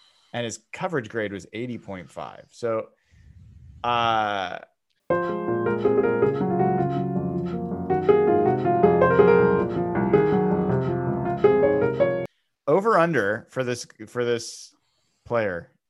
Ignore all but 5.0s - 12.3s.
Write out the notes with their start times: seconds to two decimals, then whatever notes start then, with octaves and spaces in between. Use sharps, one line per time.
5.10 F3 C5
5.29 G#3
5.48 A#2
5.66 G#3 A#4
5.84 C4 G#4
5.98 G#4
6.03 A#2 A#4
6.22 C#3 G#4
6.41 F#3
6.50 F4
6.59 C#2 F#4
6.78 C#3 F4
6.96 F#3
7.16 F2
7.34 F3
7.53 A#3
7.71 F#2
7.90 D#3 F#4
8.08 A#3 G#4
8.27 G#2 F4
8.46 C3 F#4
8.65 F3 F4
8.83 F2 G#4
9.01 C3 C5
9.10 A#4
9.19 F#3 G#4
9.28 A#4
9.39 C2
9.58 A#2
9.76 F3
9.95 C2
10.13 D#3 G#4
10.32 F#3
10.51 F2
10.69 C3
10.88 F3
11.07 C#2
11.25 F3 F4
11.44 C4 G#4
11.63 G#2 C#5
11.81 C3 A#4
12.00 F3 C#5